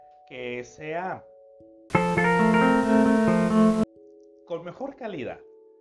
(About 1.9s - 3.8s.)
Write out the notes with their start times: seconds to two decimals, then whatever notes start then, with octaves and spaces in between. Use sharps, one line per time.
1.95 F3 A4
2.17 F3 A4
2.24 A#4
2.39 A3
2.54 A#4
2.61 C4
2.83 A3
3.06 A3
3.28 F3
3.50 A3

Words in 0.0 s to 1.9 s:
que sea